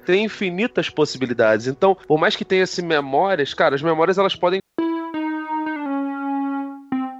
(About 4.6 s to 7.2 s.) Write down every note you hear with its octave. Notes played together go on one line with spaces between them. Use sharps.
E4
D#4
D#4
D4
C#4
C4